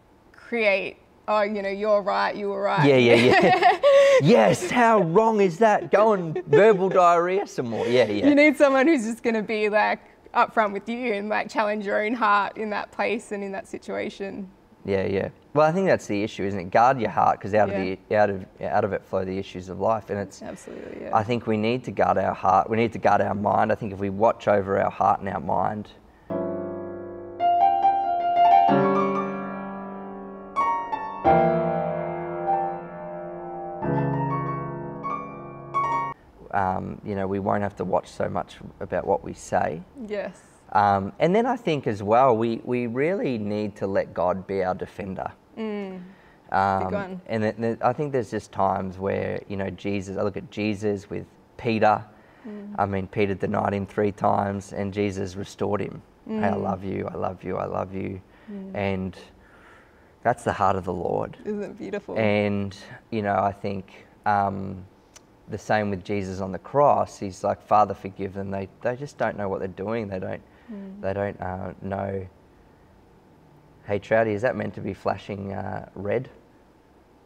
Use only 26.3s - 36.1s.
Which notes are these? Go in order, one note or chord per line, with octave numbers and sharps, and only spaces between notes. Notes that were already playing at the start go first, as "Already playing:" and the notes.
Already playing: G2 F3 C#4 E4
F5
G5
G5
F5
F5
F5
A5
G5
D3 G3 C#4 A5
C#6
D6
C#6
D6
C#6
A#5
A5
F2 E3 A#3 E4 G5
G5
A5
C#2 C#3 E3 A5
A5
A#5
C#6
C#6
C#6
D6
C#6
A#5
C#6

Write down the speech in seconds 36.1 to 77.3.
um, you know, we won't have to watch so much about what we say. yes. Um, and then I think as well, we, we really need to let God be our defender. Um, one. and I think there's just times where, you know, Jesus, I look at Jesus with Peter. I mean, Peter denied him three times and Jesus restored him. Hey, I love you, I love you, I love you. And that's the heart of the Lord. Isn't it beautiful? And, you know, I think um, the same with Jesus on the cross. He's like, Father, forgive them. They, they just don't know what they're doing. They don't, they don't uh, know. Hey, Trouty, is that meant to be flashing uh, red?